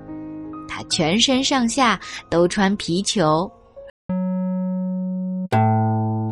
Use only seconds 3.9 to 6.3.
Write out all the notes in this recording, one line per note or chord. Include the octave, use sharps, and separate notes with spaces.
F#3
A2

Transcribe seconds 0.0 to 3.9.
他全身上下都穿皮球，